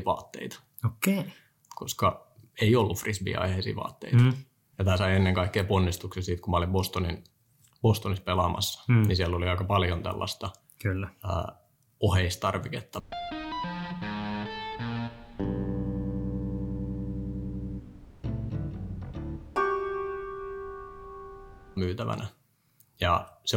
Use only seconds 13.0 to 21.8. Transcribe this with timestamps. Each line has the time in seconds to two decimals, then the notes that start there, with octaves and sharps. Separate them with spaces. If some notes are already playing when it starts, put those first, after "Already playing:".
13.13 F5
13.32 D#4
13.52 B5
13.64 F3
14.02 G#2
14.46 A4
14.80 A#2
15.40 B1 G2
18.24 B1 A2 C3 A3
18.50 C2 G#2 D3 E3
18.71 G#1 F#2
19.01 F1
19.14 D1 D2 A2
19.56 F#4 G4 C#6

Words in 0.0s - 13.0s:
vaatteita, okei. Okay. koska ei ollut frisbee-aiheisia vaatteita. Mm. Ja tämä sai ennen kaikkea ponnistuksen siitä, kun mä olin Bostonin, Bostonissa pelaamassa, mm. niin siellä oli aika paljon tällaista Kyllä. ää, oheistarviketta